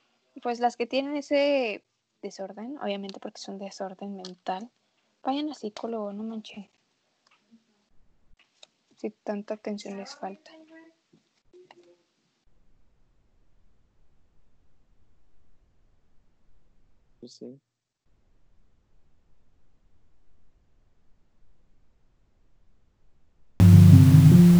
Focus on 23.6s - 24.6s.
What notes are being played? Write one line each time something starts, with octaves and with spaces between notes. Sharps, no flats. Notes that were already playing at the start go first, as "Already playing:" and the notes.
Already playing: G2 F3
D3
C3
D#3
F3